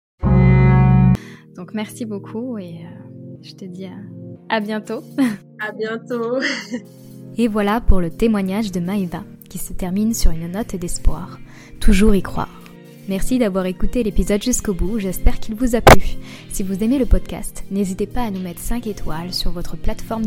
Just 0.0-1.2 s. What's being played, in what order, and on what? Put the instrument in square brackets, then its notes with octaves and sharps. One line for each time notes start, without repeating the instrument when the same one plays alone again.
[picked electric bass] B1 C3 G#3 [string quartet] F#3